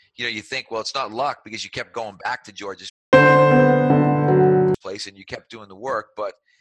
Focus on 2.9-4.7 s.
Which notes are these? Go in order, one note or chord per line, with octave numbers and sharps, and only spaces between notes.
D3 C5
B3
D3
F#3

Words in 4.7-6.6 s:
place and you kept doing the work but